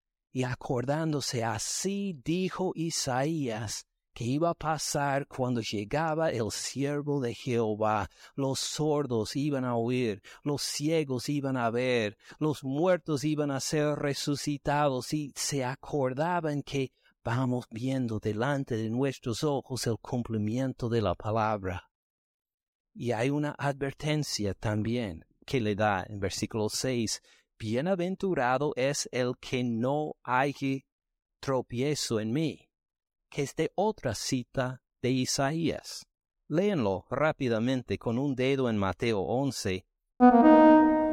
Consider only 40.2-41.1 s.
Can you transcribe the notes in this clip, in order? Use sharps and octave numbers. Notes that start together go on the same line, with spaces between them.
B3
A#3
D#4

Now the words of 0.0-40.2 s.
Y acordándose así dijo Isaías, que iba a pasar cuando llegaba el siervo de Jehová. Los sordos iban a oír, los ciegos iban a ver, los muertos iban a ser resucitados y se acordaban que vamos viendo delante de nuestros ojos el cumplimiento de la palabra. Y hay una advertencia también que le da en versículo 6. Bienaventurado es el que no hay tropiezo en mí que es de otra cita de Isaías. Léenlo rápidamente con un dedo en Mateo 11.